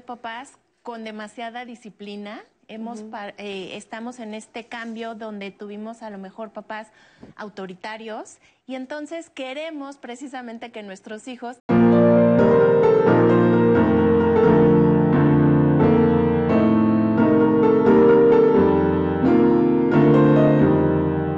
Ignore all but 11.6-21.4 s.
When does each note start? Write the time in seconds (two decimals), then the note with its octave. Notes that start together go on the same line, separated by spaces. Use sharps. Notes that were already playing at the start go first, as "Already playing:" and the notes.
11.69 A#2 F3 A#3
11.92 D5
12.16 C5
12.37 C3 D#3 G3 C4 D#4 A#4
12.51 C5
12.61 A#4
12.83 A4
13.06 A#2 F3 A#3 D#4 A#4
13.29 C5
13.53 A#4
13.75 F2 D#3 A3 A#4
13.98 A#4
14.20 A#4
14.36 A4
14.43 F2 D3 F3 A3 A#4
15.12 F2 D3 F3 A3 C4
15.80 F2 D#3 A#3 A4
16.49 A2 A3 C4 D#4
17.17 C3 D#3 A3 D#4 A#4
17.40 A#4
17.63 A4
17.85 C3 D#3 G3 A#3 A#4
18.09 A#4
18.32 A4
18.54 F2 D#3 G3
19.22 C3 D#3 A#3 F4
19.91 D3 A3 C4 F4 A#4
20.14 C5
20.36 D#5
20.59 F2 D#3 G3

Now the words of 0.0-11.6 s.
papás con demasiada disciplina Hemos, eh, estamos en este cambio donde tuvimos a lo mejor papás autoritarios y entonces queremos precisamente que nuestros hijos